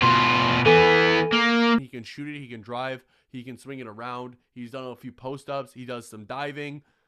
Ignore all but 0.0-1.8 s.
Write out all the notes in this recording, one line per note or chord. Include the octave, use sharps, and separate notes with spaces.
B2 F4 C6
E3 B3 A4 G#5 D#7
A#3